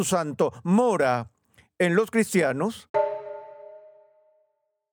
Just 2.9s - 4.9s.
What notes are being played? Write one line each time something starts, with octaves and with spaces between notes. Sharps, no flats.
G#4 D5 D#5 A5